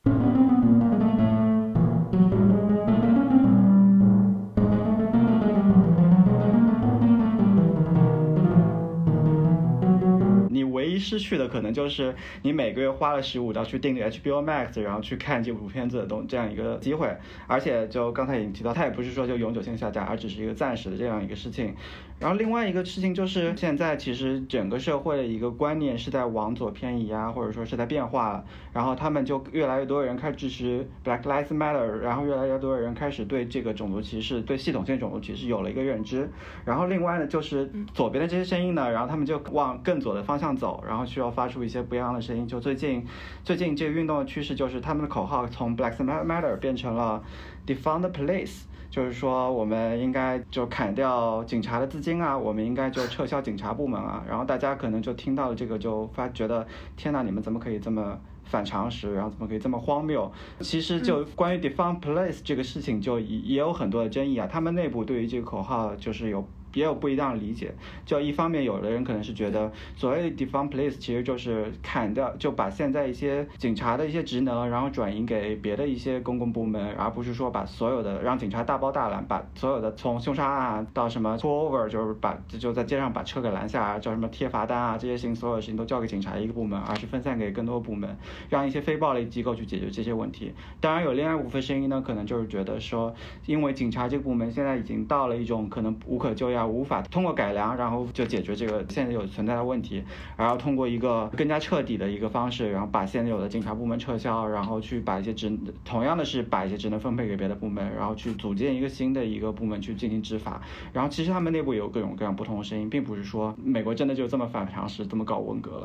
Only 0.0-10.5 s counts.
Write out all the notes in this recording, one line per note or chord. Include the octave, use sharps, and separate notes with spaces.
A2 C#4
B3
C4
B3
A#2 A#3
A#3
G#3
A3
A2 A3
A#2 E3
F#3
A2 G3
G#3
G#3
A#2 A3
A#3
C#4
C4
A#2 G3
A2
A2 G#3
G#3
A3
A3
B2 A#3
A3
G#3
G3
A2 F#3
E3
F3
F#3
B2 G#3
G#3
A#3
A3
A2 B3
A#3
A3
A2 G3
E3
D#3
E3
B2 D#3
F#3
F3
A2 E3
A#2 D#3
D#3
E3
B2
F#3
F#3
A#2 G3